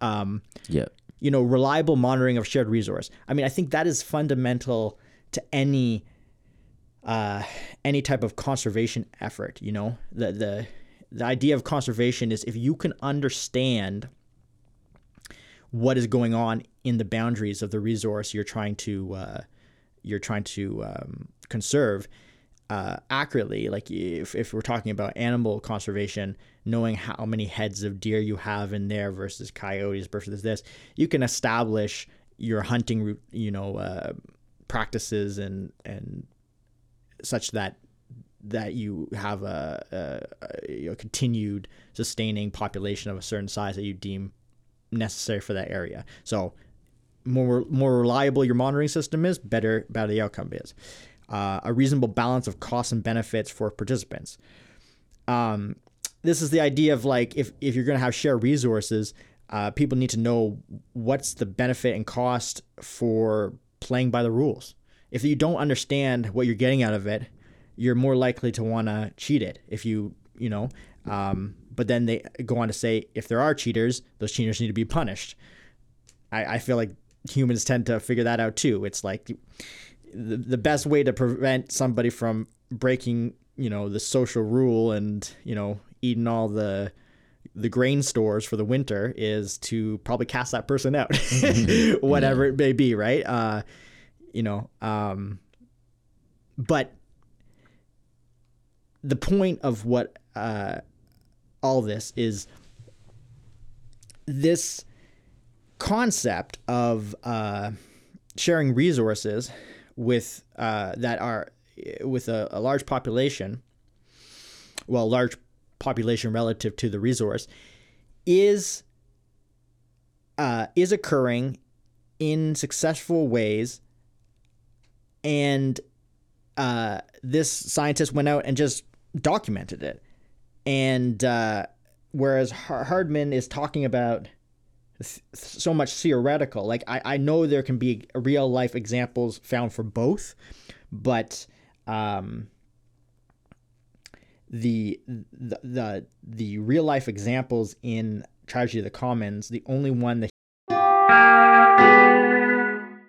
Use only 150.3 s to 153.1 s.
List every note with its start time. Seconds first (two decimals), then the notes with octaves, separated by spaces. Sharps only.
150.70 F4 G4
151.09 A#3
151.78 G#3 B3 F#4 G#4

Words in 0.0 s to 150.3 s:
Um, yeah, you know, reliable monitoring of shared resource. I mean, I think that is fundamental to any uh, any type of conservation effort. You know, the the the idea of conservation is if you can understand what is going on in the boundaries of the resource you're trying to uh, you're trying to um, conserve uh, accurately. Like if, if we're talking about animal conservation, knowing how many heads of deer you have in there versus coyotes versus this, you can establish your hunting, route, you know, uh, practices and and such that that you have a, a, a, continued sustaining population of a certain size that you deem necessary for that area. So, more more reliable your monitoring system is, better better the outcome is. Uh, a reasonable balance of costs and benefits for participants. Um, this is the idea of like if if you're going to have shared resources, uh, people need to know what's the benefit and cost for playing by the rules if you don't understand what you're getting out of it, you're more likely to want to cheat it. If you, you know, um, but then they go on to say if there are cheaters, those cheaters need to be punished. I, I feel like humans tend to figure that out too. It's like the, the best way to prevent somebody from breaking, you know, the social rule and, you know, eating all the the grain stores for the winter is to probably cast that person out, whatever yeah. it may be, right? Uh, you know. Um, but the point of what uh, all this is this concept of uh, sharing resources with uh, that are with a, a, large population, well, large population relative to the resource is uh, is occurring in successful ways. And uh, this scientist went out and just documented it. And uh, whereas hardman is talking about so much theoretical like I, I know there can be real life examples found for both but um, the, the the real life examples in tragedy of the commons the only one that